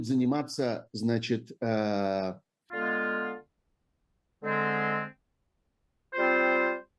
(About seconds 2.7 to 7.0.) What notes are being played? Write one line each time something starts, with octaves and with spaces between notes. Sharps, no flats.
D3 G#3 B3 F4
D3 G#3 C4
G3 C4 F4 C5